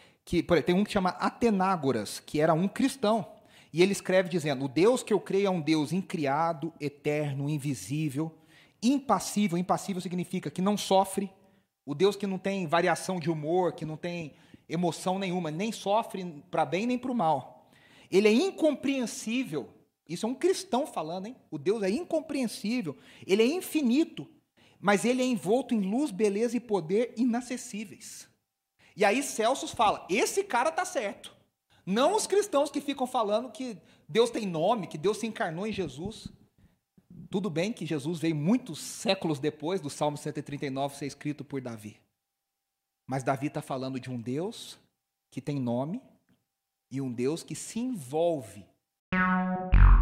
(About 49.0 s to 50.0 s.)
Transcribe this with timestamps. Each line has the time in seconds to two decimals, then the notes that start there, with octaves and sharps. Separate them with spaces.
49.12 F#3
49.72 F#1